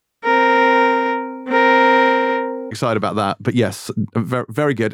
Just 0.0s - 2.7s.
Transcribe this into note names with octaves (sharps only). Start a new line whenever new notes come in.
C4 A#4
C4 A#4